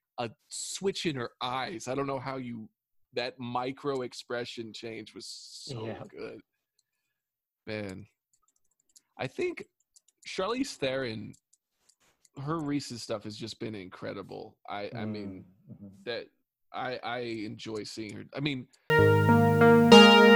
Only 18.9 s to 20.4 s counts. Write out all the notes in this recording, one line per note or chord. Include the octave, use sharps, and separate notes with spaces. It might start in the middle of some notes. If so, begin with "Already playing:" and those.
Already playing: D#3 A#4
G#2
A#3
A#3
G#3 A#4